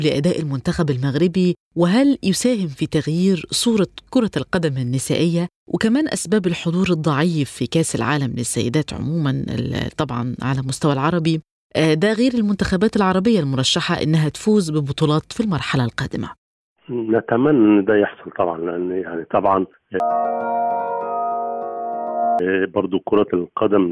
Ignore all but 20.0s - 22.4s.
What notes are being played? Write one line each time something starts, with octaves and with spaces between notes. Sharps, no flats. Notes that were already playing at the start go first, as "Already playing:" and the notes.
Already playing: A#2 D#4
F#3 F#4
A#4
A#2 A#4
F#3 A#4
B4
A#4
A#2 G#4
F#3
A#2 F#4
D#4
F#3 D#4
F4
A#2 F#4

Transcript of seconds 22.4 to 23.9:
برضو كرة القدم